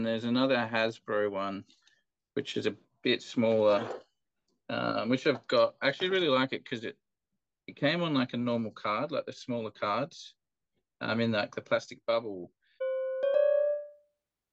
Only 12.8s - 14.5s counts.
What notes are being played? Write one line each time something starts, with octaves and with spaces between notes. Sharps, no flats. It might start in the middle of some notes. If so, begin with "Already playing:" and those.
Already playing: C5
C#5
D5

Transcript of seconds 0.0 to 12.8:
There's another Hasbro one, which is a bit smaller, um, which I've got. I actually really like it because it it came on like a normal card, like the smaller cards, um, in like the plastic bubble,